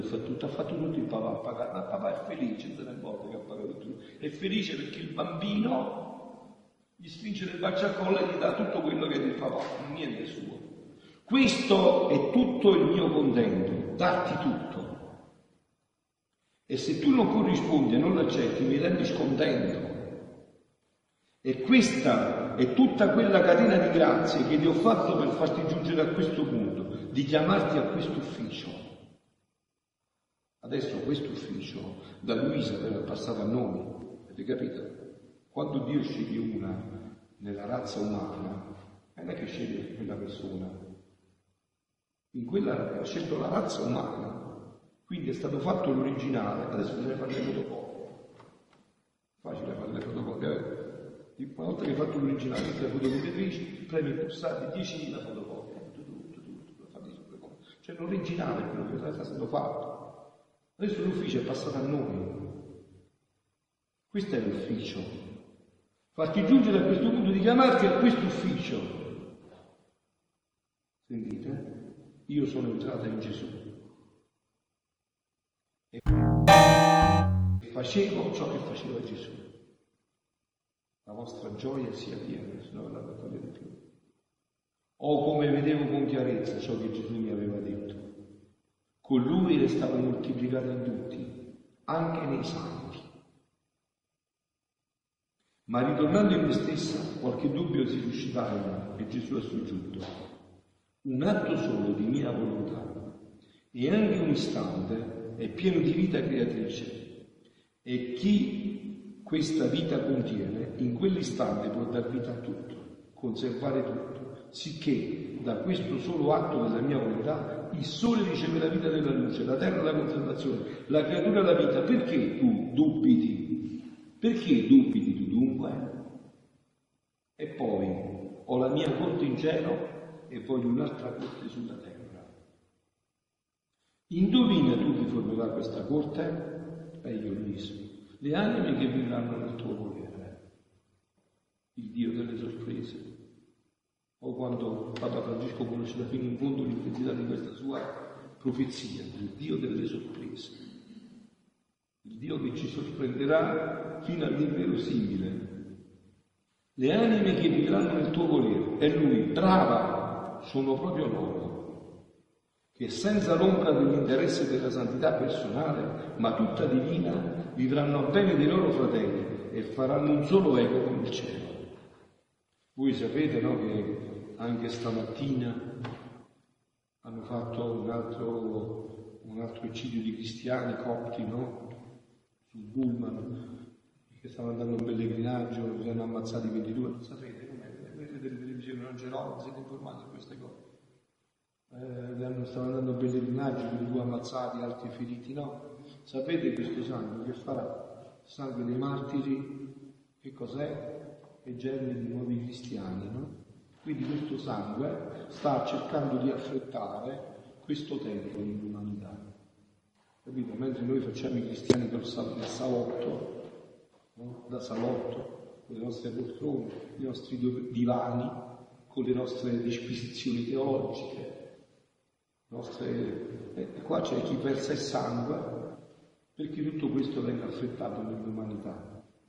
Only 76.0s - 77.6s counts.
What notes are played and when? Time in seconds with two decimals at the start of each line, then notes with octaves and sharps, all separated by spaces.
76.06 A#1 D#3
76.48 E3 D#4 D5 G5 D6
77.02 F#2